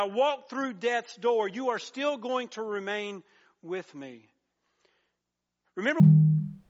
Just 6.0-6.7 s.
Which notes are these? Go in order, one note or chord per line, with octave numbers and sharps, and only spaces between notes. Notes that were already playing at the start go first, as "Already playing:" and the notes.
Already playing: D#3 G3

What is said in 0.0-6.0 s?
walk through death's door. You are still going to remain with me. Remember